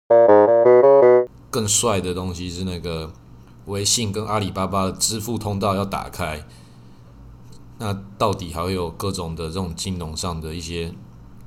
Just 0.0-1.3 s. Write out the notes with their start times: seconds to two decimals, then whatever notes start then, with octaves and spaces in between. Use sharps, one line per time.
0.10 A#2
0.28 G#2
0.47 A#2
0.64 B2
0.82 C#3
1.01 B2